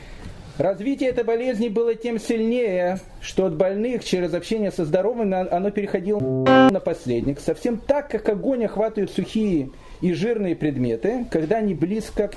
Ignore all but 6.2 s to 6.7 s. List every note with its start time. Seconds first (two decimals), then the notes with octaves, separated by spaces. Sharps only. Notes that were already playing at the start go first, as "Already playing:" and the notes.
Already playing: C3
6.46 C4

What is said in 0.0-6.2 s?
Развитие этой болезни было тем сильнее, что от больных через общение со здоровыми оно переходило